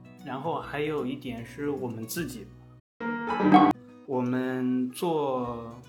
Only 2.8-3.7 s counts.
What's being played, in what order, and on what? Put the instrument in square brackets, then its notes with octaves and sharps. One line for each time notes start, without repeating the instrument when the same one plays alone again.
[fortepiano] A#3
A4 G#5 B5
G2 D#3 G3
[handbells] D4 F#5 C#6